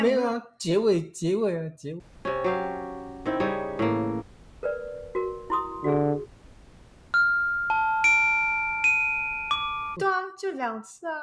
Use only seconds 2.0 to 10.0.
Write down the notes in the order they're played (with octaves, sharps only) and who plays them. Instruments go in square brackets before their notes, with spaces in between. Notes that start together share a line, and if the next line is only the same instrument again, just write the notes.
[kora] C3 C#4
F#3 G4 F5
D#3 C4 E4
C#3 G3 D#4 C#5
A2 E3 A#3
[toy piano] A#4 B4 D5
F#4 A#4
E4 C6 D#6
[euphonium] D3 [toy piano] F#4 G#4
[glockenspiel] F6
A5
D7
D#7
D6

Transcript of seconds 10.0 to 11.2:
对啊，就两次啊。